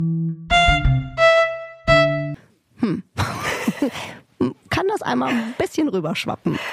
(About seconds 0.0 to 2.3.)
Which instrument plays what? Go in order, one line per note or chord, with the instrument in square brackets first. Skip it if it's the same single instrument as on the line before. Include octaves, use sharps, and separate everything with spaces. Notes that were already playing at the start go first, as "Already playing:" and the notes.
Already playing: [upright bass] E3
[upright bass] E3 [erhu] F5
[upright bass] D3
C3
[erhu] E5
[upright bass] D3 [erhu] E5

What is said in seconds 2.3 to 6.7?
hm, kann das einmal ein bisschen rüberschwappen.